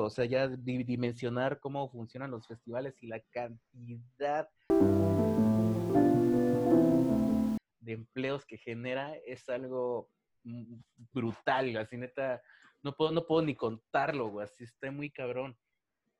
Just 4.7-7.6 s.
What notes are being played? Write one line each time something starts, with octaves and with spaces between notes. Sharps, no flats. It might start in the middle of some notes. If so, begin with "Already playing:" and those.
Already playing: E4 G4
G2
E3
A3
A2
F3
F3
G4
B2 D4 F4
B2
B3
B2
F4
E3 C4 E4
C3
D2
D2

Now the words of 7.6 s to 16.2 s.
de empleos que genera es algo brutal, así neta, no puedo, no puedo ni contarlo, güey, así está muy cabrón.